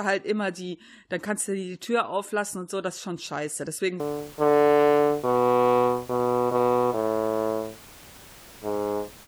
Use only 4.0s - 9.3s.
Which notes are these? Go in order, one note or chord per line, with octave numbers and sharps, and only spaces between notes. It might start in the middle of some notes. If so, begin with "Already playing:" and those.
Already playing: D3
D3
B2
B2
B2
A2
G#2